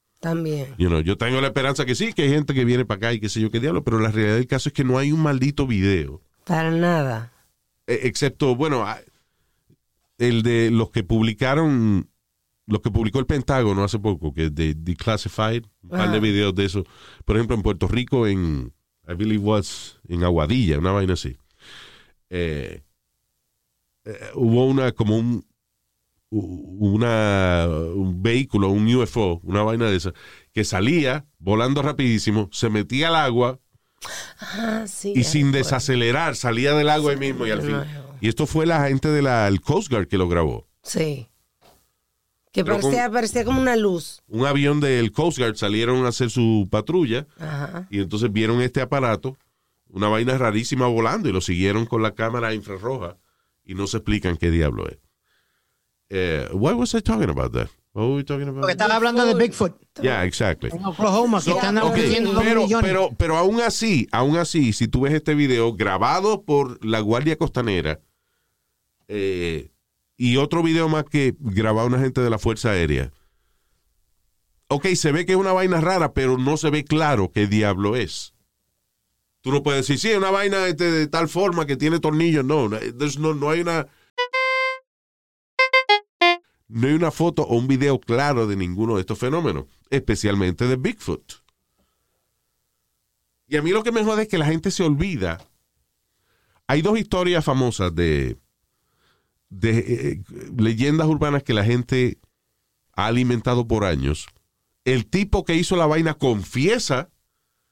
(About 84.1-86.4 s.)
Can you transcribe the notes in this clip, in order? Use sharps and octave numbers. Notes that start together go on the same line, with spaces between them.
B4
C5
C5
C5
G#4
F4